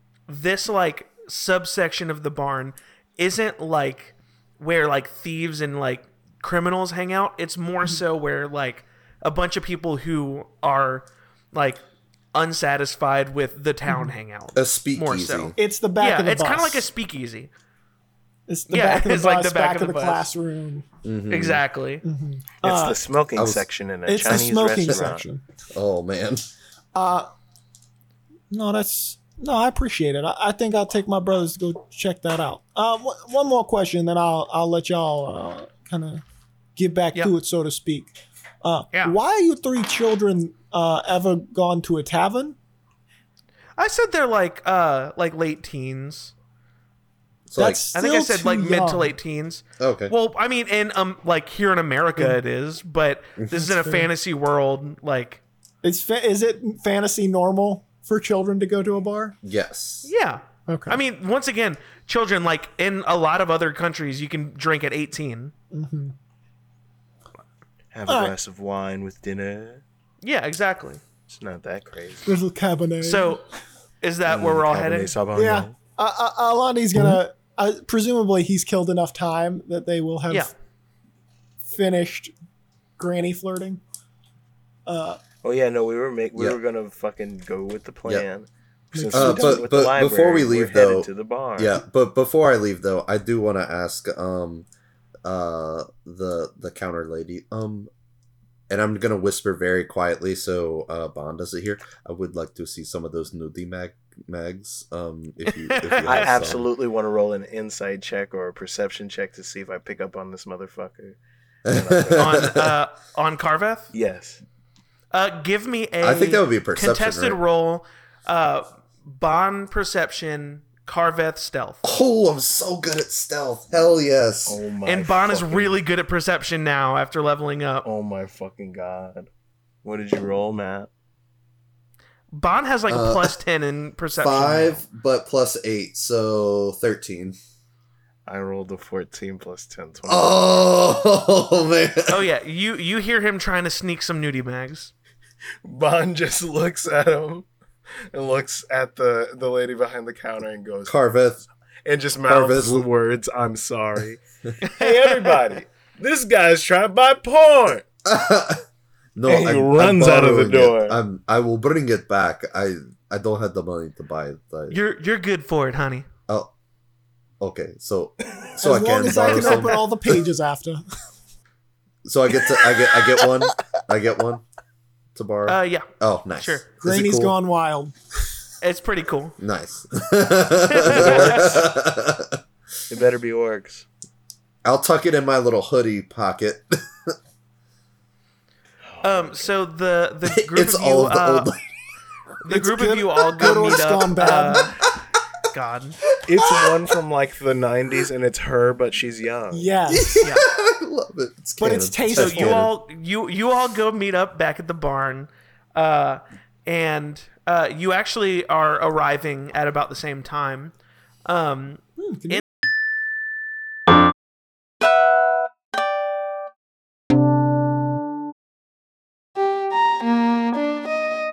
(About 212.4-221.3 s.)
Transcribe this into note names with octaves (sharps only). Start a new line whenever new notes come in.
A6
F2 D4 D6
B4 E5 F#5
D5 G5
C3 D4
G4
A#5
A#3
D4
D#5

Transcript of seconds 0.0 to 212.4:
this like subsection of the barn isn't like where like thieves and like criminals hang out. It's more mm-hmm. so where like a bunch of people who are like unsatisfied with the town mm-hmm. hang out. A speakeasy. More so. It's the back yeah, of the it's kind of like a speakeasy. It's the yeah, back of the it's bus, like the back, of the, bus. classroom. Mm-hmm. Exactly. It's uh, the smoking was- section in a It's the Chinese smoking restaurant. section. Oh man. Uh, no, that's no. I appreciate it. I, I think I'll take my brothers to go check that out. Uh, one, one more question, then I'll I'll let y'all uh, kind of get back Yeah. to it, so to speak. Uh, Yeah. Why are you three children uh, ever gone to a tavern? I said they're like uh like late teens. So like, That's I think I said like too mid to late teens. okay. Well, I mean, in um, like here in America, it is, but this is in a fair. fantasy world. Like, Is fa- is it fantasy normal for children to go to a bar? yes. yeah. Okay. I mean, once again, children like in a lot of other countries, you can drink at eighteen. Have a All right. glass of wine with dinner. Yeah, exactly. It's not that crazy. Little cabernet. So, is that where we're all Cabernet headed? Sauvignon. yeah, uh, uh, Alandi's gonna. Uh, presumably, he's killed enough time that they will have Yeah. finished granny flirting. Oh yeah, no, we were make we Yeah. were gonna fucking go with the plan. Since Uh, we're but- with but the library, before we we're leave, headed though- to the bar. Yeah, but before I leave though, I do want to ask um uh the the counter lady um and I'm gonna whisper very quietly so uh Bond doesn't hear. I would like to see some of those nudie mag mags. Um, if you, if you I some. absolutely want to roll an inside check or a perception check to see if I pick up on this motherfucker. on uh, on Carveth. Yes. Uh, give me a. I think that would be a perception, contested right? roll. Uh, Bond perception, Carveth stealth, Oh, I'm so good at stealth. Hell yes. Oh my. and Bond is really good at perception now after leveling up. Oh my fucking god. What did you roll, Matt? Bond has like a Uh, plus ten in perception. now. Five, but plus eight, so thirteen. I rolled a 14 plus 10, 20. Oh man. Oh yeah, you you hear him trying to sneak some nudie mags. Bond just looks at him and looks at the the lady behind the counter and goes Carveth. and just mouths Harvest. the words "I'm sorry." hey everybody, this guy's trying to buy porn. no, And he I'm- I'm runs out of the door. I'm. I will bring it back. I. I don't have the money to buy it. I, You're you're good for it, honey. oh. Okay, so so as I long can as I can some. open all the pages after. So I get to. I get. I get one. I get one to borrow. Uh, yeah, oh, nice. sure. Is it Granny's cool? gone wild. it's pretty cool. Nice. It better be orcs. I'll tuck it in my little hoodie pocket. Um, so the the group it's of you, all of the uh, old. the group good- of you all good go meet orcs up. gone bad. uh, God, It's one from like the '90s, and it's her, but she's young. Yes. yeah. I love it. It's But it's canon. so tasteful. you all you you all go meet up back at the barn uh and uh you actually are arriving at about the same time um Convenient.